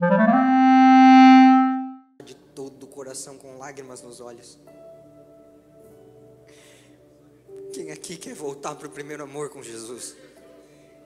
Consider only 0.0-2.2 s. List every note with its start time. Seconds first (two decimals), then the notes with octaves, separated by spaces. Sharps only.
0.02 F3
0.10 G3
0.18 A3
0.27 A#3
0.33 C4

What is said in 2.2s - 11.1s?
de todo o coração com lágrimas nos olhos. Quem aqui quer voltar para o primeiro amor com Jesus?